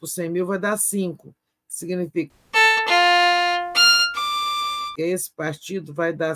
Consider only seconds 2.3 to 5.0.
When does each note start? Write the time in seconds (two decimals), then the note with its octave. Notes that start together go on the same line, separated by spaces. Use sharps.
2.54 A4
2.88 F4
3.75 F6
4.15 D6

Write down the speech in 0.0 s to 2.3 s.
por 100 mil vai dar 5. Significa